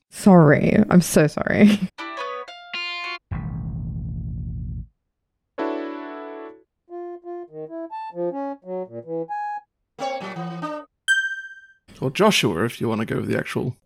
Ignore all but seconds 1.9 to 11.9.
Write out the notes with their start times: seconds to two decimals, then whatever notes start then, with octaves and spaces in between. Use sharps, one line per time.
1.98 D4 E4 G4
2.17 B3 B4 C#5
2.48 F5
2.75 F4
3.04 F#4
3.31 E1 A1 D#3 G3
5.58 D4 E4 F#4 A4 B4 C#5
6.90 F4
7.24 F4
7.50 D#3
7.69 E4
7.92 A5
8.13 F3
8.32 C#4
8.65 F#3
8.87 A#2
9.05 E3
9.30 G#5
9.99 A#3 C4 C#5
10.20 A#2 F#3
10.36 E3
10.62 D4
11.08 G6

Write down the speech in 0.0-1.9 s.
sorry. I'm so sorry.